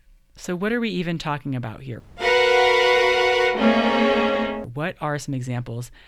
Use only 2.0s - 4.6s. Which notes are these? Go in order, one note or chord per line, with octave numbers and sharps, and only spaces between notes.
F#4 A#4 B4 F5 F#5
A3 A#3 C4 C#4 D#4 G#4